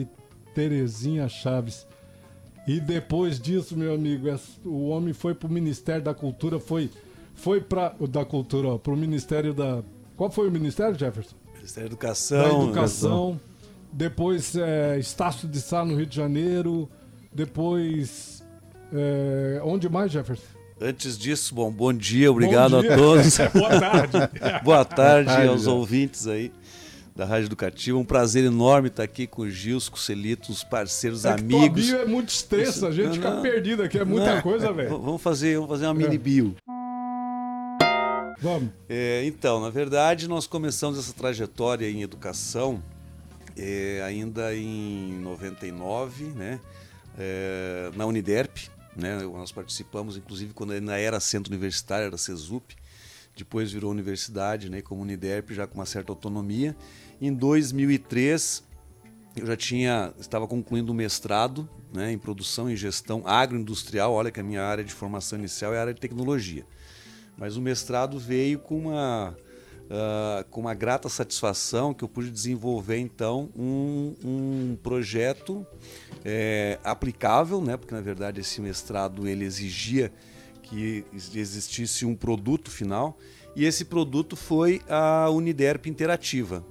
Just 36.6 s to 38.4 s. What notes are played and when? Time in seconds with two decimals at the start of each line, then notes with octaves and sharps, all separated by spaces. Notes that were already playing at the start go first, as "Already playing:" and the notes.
36.68 B3
37.80 D2 G4 D#5 F5 A#5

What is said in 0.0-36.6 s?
e Terezinha Chaves. E depois disso, meu amigo, es- o homem foi para o Ministério da Cultura, foi, foi para da Cultura, para o Ministério da. Qual foi o Ministério, Jefferson? Ministério da da Educação. Educação. Depois é, Estácio de Sá no Rio de Janeiro. Depois. é, onde mais, Jefferson? Antes disso, bom, bom dia, obrigado Bom dia. a todos. Boa tarde. Boa tarde tarde, aos Zé. ouvintes aí da Rádio Educativa. Um prazer enorme estar aqui com o Gilson, com o Celito, os parceiros, É que tua amigos. bio é muito extensa, a gente Não, fica não. perdido aqui, é muita Não, coisa, velho. Vamos fazer, vamos fazer uma mini bio.